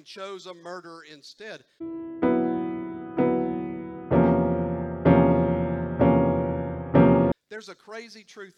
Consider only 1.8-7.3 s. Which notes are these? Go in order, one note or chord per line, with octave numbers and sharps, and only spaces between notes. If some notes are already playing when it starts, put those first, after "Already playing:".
Already playing: E4
F#3 B3 E4
F#3 B3 E4
E2 C3 F3 A#3 C#4
E2 C3 F3 A#3 C#4
E2 C3 F3 A#3 C#4
E2 C3 F3 A#3 C#4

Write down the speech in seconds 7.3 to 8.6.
There's a crazy truth